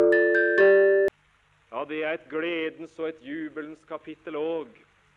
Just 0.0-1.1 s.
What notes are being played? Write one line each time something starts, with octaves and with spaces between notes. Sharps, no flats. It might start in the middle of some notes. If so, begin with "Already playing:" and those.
Already playing: F4 A4 D5
A6
G6
G4 D5 A6